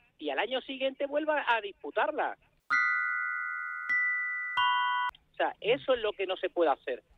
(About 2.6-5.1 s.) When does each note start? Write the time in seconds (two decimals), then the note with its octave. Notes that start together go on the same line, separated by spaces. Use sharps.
2.70 D#6 F6 F#6 B6 C7
3.89 B6
4.57 B5 C#6 F#6 F7 G7